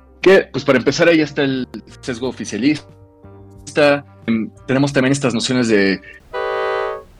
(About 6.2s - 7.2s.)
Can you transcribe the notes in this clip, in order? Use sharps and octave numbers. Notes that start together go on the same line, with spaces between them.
G4 A4 B4 C#5 D#5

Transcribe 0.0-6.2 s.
Que, pues para empezar, ahí está el sesgo oficialista. Em, tenemos también estas nociones de